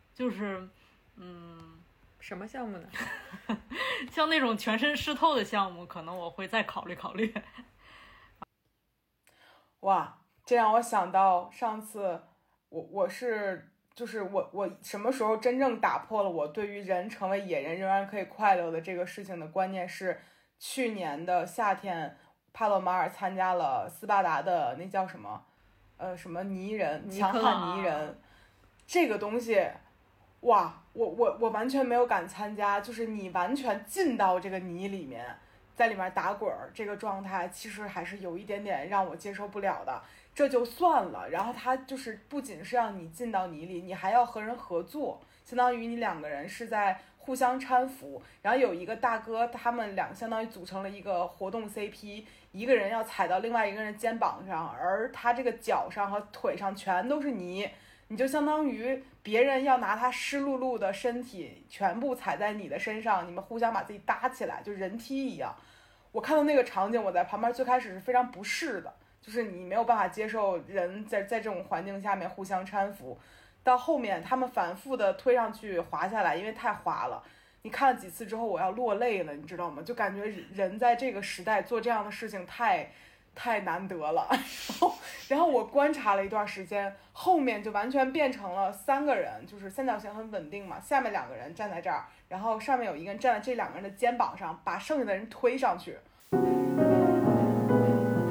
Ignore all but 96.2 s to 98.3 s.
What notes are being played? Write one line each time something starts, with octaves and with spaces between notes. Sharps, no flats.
C#3 F3 B3 F#4
A#2 F#3 C#4 D#4
F#4
F4
A#2 F3 G#3 B3
A#2 G#3 B3 B4
F3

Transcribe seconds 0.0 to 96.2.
就是嗯，什么项目呢？像那种全身湿透的项目，可能我会再考虑考虑。哇，这让我想到上次我我是就是我我什么时候真正打破了我对于人成为野人仍然可以快乐的这个事情的观念是去年的夏天，帕洛马尔参加了斯巴达的那叫什么呃什么泥人强悍泥人这个东西。哇！我我我完全没有敢参加，就是你完全进到这个泥里面，在里面打滚儿这个状态，其实还是有一点点让我接受不了的。这就算了，然后他就是不仅是让你进到泥里，你还要和人合作，相当于你两个人是在互相搀扶。然后有一个大哥，他们俩相当于组成了一个活动 CP，一个人要踩到另外一个人肩膀上，而他这个脚上和腿上全都是泥。你就相当于别人要拿他湿漉漉的身体全部踩在你的身上，你们互相把自己搭起来，就人梯一样。我看到那个场景，我在旁边最开始是非常不适的，就是你没有办法接受人在在这种环境下面互相搀扶。到后面他们反复的推上去滑下来，因为太滑了。你看了几次之后，我要落泪了，你知道吗？就感觉人在这个时代做这样的事情太。太难得了， 然后，然后我观察了一段时间，后面就完全变成了三个人，就是三角形很稳定嘛，下面两个人站在这儿，然后上面有一个人站在这两个人的肩膀上，把剩下的人推上去。